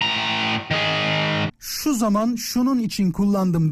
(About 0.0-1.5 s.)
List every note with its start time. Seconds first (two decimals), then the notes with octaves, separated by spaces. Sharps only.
0.02 A2 A#5
0.71 D#3 G#4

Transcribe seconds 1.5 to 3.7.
şu zaman şunun için kullandım